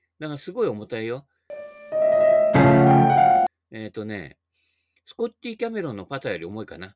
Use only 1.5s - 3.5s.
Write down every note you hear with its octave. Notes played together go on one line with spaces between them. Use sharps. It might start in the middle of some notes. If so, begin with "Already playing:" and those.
Already playing: D5
D#5
E5
D#5
E5
D#5
C#3 F3 A3 C#4 F5
F#5
G5
G5
F#5
F5